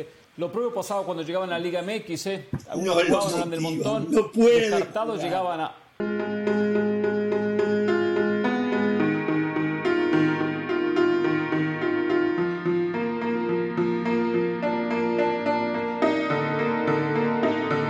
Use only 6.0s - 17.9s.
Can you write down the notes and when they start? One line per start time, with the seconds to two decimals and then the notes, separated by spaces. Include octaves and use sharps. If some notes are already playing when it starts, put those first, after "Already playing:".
Already playing: G#3 F4
6.19 G#3
6.47 G#3
6.75 G#3
7.04 G#3
7.32 G#3
7.59 G#3
7.88 F4
8.16 G#3
8.44 B3
8.72 G#3
9.00 D#3
9.28 D#3
9.56 D#3
9.85 F4
10.13 D#3
10.40 D#3
10.69 F4
10.96 F4
11.24 D#3
11.52 D#3
11.81 F4
12.10 F4
12.38 F3
12.65 F3
12.94 A#3
13.21 A#3
13.49 F3
13.77 F3
14.05 A#3
14.34 F3
14.63 D4
14.91 A#3
15.18 D4
15.46 D4
15.74 A#3
16.02 D#4
16.30 D3
16.59 A#3
16.87 D3
17.15 A#3
17.43 D#4
17.70 D3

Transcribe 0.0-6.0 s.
¿eh? Lo propio pasado cuando llegaban a la Liga MX, ¿eh? algunos No jugaban, los eran del montón, no pueden descartados, llegaban a,